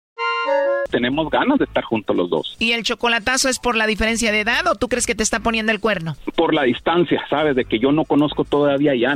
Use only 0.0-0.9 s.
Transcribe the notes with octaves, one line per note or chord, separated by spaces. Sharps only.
A#4 C6 F6
D4 C#5 A#5
F4